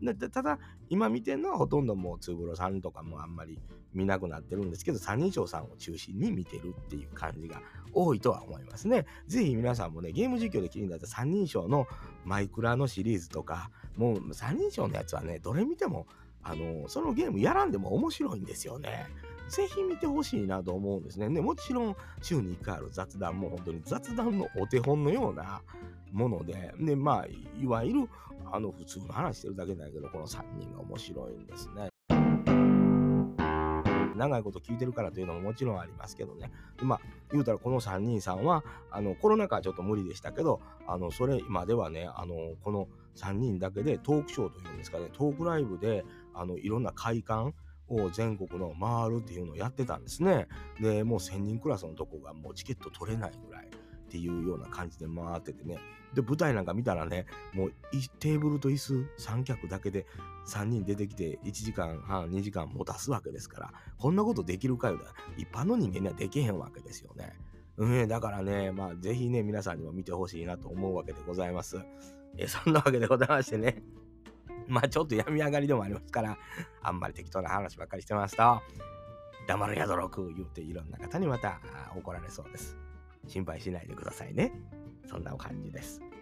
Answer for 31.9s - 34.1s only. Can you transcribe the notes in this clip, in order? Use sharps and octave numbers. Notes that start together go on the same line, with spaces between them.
G1 D#3 A#3
G1 G3 B3
D#2
E2 G2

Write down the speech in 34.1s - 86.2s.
長いこと聞いてるからというのももちろんありますけどね。でまあ、言うたらこの3人さんは、あのコロナ禍はちょっと無理でしたけど、あのそれまではね、あのこの3人だけでトークショーというんですかね、トークライブであのいろんな会館、を全国の回るっていうのをやってたんですね。で、もう1000人クラスのとこがもうチケット取れないぐらいっ ていうような感じで回っててね。で、舞台なんか見たらね、もうテーブルと椅子三脚だけで 3人出てきて1時間半、2時間もたすわけですから、こんなことできるかよ 一般の人間にはできへんわけですよね。うん、だからね、まあ、ぜひね、皆さんにも見てほしいなと思うわけでございます。えそんなわけでございましてね。まあちょっと病み上がりでもありますから、あんまり適当な話ばっかりしてますと、黙るやどろく言うていろんな方にまた怒られそうです。心配しないでくださいね。そんな感じです。